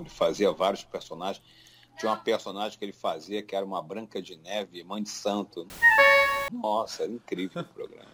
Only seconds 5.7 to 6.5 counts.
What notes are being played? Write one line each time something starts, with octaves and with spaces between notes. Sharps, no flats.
A#5
A5
C#5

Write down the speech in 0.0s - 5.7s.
Ele fazia vários personagens. Tinha uma personagem que ele fazia que era uma Branca de Neve, mãe de santo.